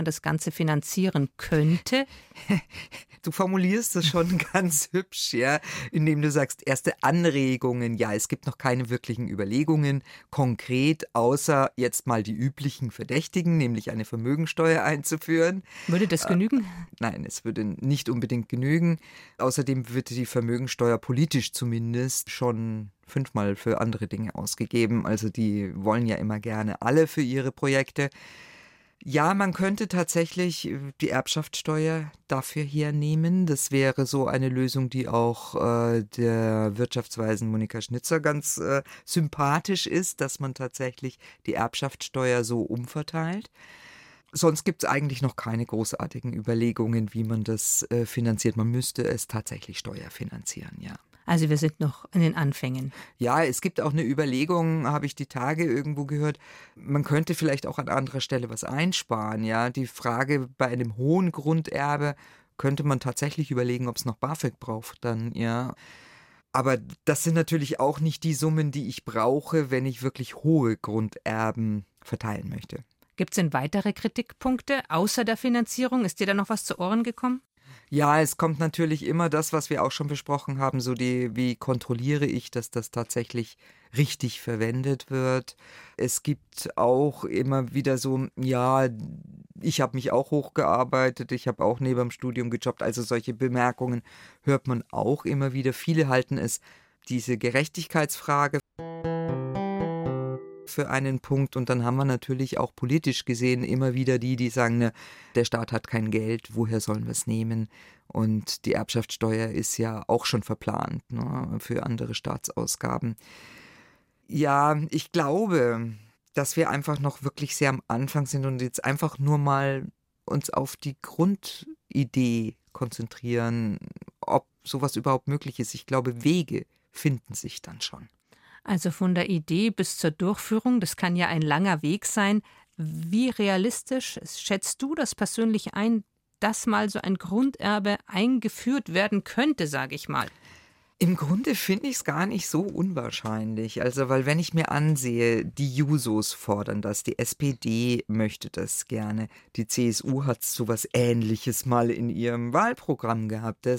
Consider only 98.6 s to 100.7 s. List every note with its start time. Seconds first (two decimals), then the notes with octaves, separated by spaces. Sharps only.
98.79 E3
99.04 E3
99.29 C3
99.55 G3
99.80 E3
100.06 C3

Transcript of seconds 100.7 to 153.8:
für einen Punkt und dann haben wir natürlich auch politisch gesehen immer wieder die, die sagen, ne, der Staat hat kein Geld, woher sollen wir es nehmen? Und die Erbschaftssteuer ist ja auch schon verplant ne, für andere Staatsausgaben. Ja, ich glaube, dass wir einfach noch wirklich sehr am Anfang sind und jetzt einfach nur mal uns auf die Grundidee konzentrieren, ob sowas überhaupt möglich ist. Ich glaube, Wege finden sich dann schon. Also von der Idee bis zur Durchführung, das kann ja ein langer Weg sein. Wie realistisch schätzt du das persönlich ein, dass mal so ein Grunderbe eingeführt werden könnte, sage ich mal? Im Grunde finde ich es gar nicht so unwahrscheinlich. Also, weil wenn ich mir ansehe, die Jusos fordern das, die SPD möchte das gerne, die CSU hat sowas ähnliches mal in ihrem Wahlprogramm gehabt. Der